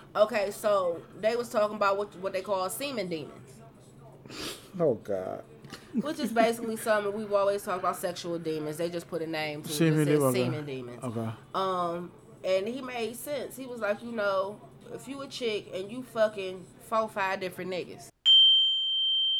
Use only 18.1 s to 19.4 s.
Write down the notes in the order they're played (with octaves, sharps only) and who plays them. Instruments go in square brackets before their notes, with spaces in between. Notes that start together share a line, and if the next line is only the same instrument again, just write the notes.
[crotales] G7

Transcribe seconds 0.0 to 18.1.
Yeah. Okay, so they was talking about what what they call semen demons, Oh God. which is basically something we've always talked about sexual demons. They just put a name to. Semen It says demon, okay. semen demons. Okay. Um, and he made sense. He was like, you know, if you a chick and you fucking four five different niggas,